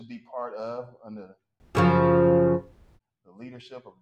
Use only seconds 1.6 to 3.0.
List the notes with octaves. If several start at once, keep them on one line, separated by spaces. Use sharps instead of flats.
F#2 C#3 F3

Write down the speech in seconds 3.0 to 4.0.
the leadership of